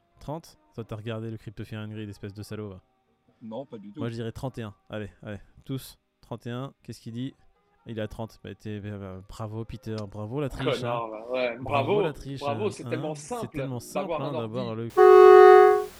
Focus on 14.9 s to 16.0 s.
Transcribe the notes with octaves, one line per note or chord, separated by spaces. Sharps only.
F#4 G#4